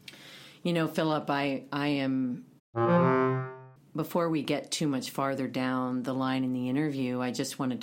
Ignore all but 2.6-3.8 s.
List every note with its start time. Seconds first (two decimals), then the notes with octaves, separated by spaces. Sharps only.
2.76 A#2
2.87 F3
2.98 C3